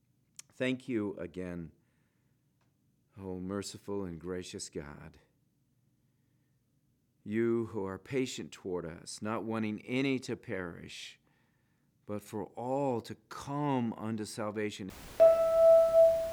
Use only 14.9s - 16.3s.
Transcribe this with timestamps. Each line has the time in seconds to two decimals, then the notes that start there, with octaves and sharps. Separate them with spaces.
15.20 E5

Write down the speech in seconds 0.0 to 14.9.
Thank you again, oh merciful and gracious God. You who are patient toward us, not wanting any to perish but for all to come unto salvation.